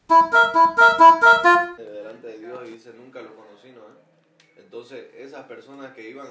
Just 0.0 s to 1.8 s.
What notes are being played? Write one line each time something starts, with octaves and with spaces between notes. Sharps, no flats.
E4
A#4 E5
E4
A#4 E5
E4
A#4 E5
F4